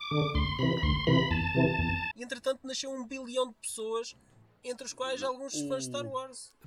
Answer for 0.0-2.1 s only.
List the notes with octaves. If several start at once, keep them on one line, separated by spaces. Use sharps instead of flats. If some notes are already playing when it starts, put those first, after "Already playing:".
Already playing: D6
D3
D2 C6
C3 E3 B5
B5
D2 C6
C3 E3 B5
E2 A5
C3 E3
E2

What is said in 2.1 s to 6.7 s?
E entretanto nasceu um bilhão de pessoas, entre os quais alguns O- fãs de Star Wars.